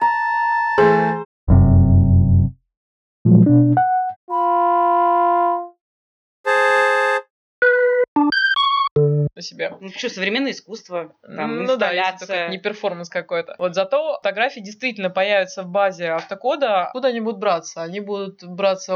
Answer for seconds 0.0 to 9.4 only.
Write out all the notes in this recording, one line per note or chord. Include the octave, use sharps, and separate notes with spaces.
A5 A#5
E3 A3 G#4 C5
F1 F#2 C3
A#2 F3 F#3 G#3
B2 D4
F#5
F4 B5
G#4 C5 A5
B4
D4
G6
C#6
D3